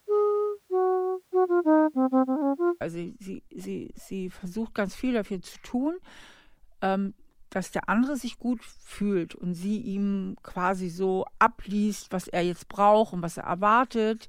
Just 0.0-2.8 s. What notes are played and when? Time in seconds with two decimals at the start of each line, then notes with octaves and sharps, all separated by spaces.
0.08 G#4
0.71 F#4
1.33 F#4
1.49 F4
1.65 D#4
1.95 C4
2.11 C4
2.27 C4
2.36 D#4
2.42 C#4
2.58 F4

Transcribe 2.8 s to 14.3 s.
Also sie, sie, sie versucht ganz viel dafür zu tun, ähm, dass der andere sich gut fühlt und sie ihm quasi so abliest, was er jetzt braucht und was er erwartet.